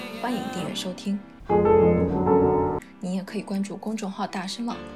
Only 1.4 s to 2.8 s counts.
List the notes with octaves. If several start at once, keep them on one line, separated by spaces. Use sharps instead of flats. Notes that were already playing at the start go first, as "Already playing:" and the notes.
F2 F3 G#3 G#4
F1 A4
F2 F3 G#3
F#2
D3 F#3
F#2 A4
D3 F#3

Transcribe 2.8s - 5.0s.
你也可以关注公众号“大声网”，